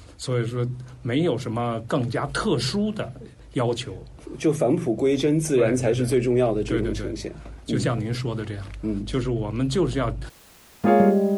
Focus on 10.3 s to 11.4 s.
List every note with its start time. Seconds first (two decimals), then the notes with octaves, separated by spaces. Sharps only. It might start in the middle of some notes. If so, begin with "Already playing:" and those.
10.84 G#3 A#3 F4 G#4 C#5 F5
11.00 G3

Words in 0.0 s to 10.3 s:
所以说没有什么更加特殊的要求，就返璞归真，自然才是最重要的这对对对种呈现。就像您说的这样，嗯就是我们就是要